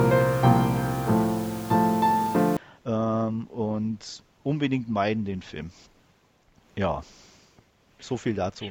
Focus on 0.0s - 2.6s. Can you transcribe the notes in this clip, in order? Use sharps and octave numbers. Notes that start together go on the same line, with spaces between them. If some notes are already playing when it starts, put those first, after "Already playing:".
Already playing: C2 A#2 F3 A#4
C5
C2 A#2 F3 G5
A2 F3 A3
A2 F3 A3 A5
A5
D3 F3 A3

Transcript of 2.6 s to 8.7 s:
ähm, und unbedingt meiden den Film. Ja, so viel dazu.